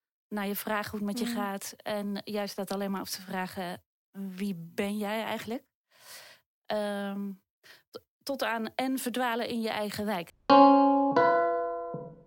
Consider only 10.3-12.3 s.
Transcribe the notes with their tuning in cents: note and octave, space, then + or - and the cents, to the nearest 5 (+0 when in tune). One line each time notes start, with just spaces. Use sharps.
C#4 +0 C5 +0
F4 -45 B4 +0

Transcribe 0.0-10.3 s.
Naar je vragen hoe het met je Mhm. gaat. En juist dat alleen maar af te vragen: wie ben jij eigenlijk? Ehm, tot aan en verdwalen in je eigen wijk.